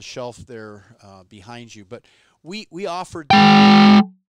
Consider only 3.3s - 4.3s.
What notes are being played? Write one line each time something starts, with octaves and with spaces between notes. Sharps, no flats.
G#3 G5